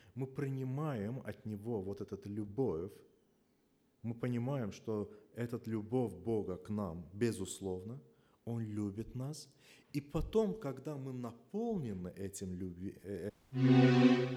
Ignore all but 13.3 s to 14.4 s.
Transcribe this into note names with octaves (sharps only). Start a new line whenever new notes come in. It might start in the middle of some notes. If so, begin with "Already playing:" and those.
C3 B3 C4 F#4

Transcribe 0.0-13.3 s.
мы принимаем от Него вот эту любовь, мы понимаем, что эта любовь Бога к нам, безусловно, Он любит нас. И потом, когда мы наполнены этим э,